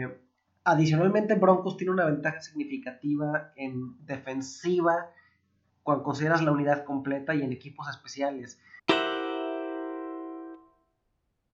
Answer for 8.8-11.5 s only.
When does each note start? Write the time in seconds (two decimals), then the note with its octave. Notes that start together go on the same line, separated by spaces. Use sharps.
8.89 E4 G4 A#4 C5 E5 F#5